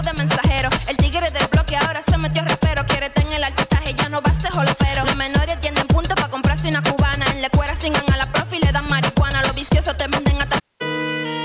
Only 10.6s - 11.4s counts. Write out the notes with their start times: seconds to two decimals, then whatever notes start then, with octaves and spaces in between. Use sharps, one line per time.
10.81 D#3 A#3 D#4 B4
11.24 A#4